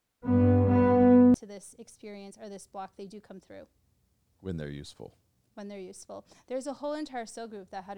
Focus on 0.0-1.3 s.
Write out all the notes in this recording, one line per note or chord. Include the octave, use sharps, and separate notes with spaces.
G2 B3
B3